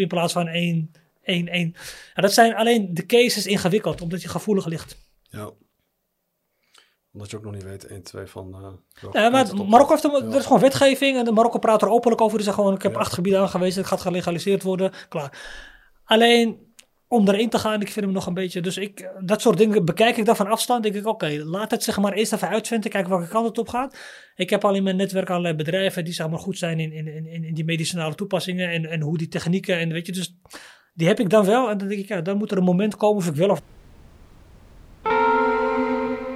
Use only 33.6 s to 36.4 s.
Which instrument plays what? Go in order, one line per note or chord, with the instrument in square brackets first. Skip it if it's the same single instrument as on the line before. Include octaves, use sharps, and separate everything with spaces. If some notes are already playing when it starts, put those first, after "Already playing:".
[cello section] B3 C4 [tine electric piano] A4 A#4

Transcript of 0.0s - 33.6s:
In plaats van één, één, één. En dat zijn alleen de cases ingewikkeld, omdat je gevoelig ligt. Ja. Omdat je ook nog niet weet, 1, 2 van... eh, Ja, maar Marokko heeft een, er is gewoon wetgeving en de Marokko praat er openlijk over. Die zeggen gewoon, ik heb Ja. acht gebieden aangewezen, het gaat gelegaliseerd worden, klaar. Alleen, om erin te gaan. Ik vind hem nog een beetje. Dus ik, dat soort dingen bekijk ik dan van afstand. Denk ik, oké, laat het zeg maar eerst even uitvinden. Kijken welke kant het op gaat. Ik heb al in mijn netwerk allerlei bedrijven die zeg maar goed zijn in, in, in, in die medicinale toepassingen. En, en hoe die technieken. En weet je, dus die heb ik dan wel. En dan denk ik, ja, dan moet er een moment komen of ik wel of